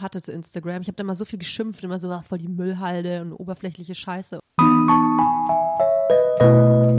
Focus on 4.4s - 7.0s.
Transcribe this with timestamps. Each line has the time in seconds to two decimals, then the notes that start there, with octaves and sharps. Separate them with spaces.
4.58 E3 B3 D#4 B5 D#6
4.88 A5 C#6
5.19 G#5 B5
5.49 E5 G#5
5.80 C#5 E5
6.10 B4 D#5
6.40 B2 A3 E4 B4 D#5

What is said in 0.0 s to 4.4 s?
hatte zu Instagram. Ich habe da mal so viel geschimpft, immer so ach, voll die Müllhalde und oberflächliche Scheiße